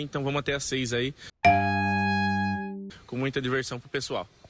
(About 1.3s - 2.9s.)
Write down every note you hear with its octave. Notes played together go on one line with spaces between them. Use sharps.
G2 F5 G#5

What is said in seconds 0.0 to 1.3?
Então, vamos até às 6 aí,